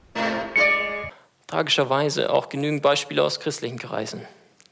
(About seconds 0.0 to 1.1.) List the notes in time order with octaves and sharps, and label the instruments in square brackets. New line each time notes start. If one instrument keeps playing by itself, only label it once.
[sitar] G#2 C3
[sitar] G#3 F4 D5 [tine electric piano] C#7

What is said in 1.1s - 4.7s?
Tragischerweise auch genügend Beispiele aus christlichen Kreisen.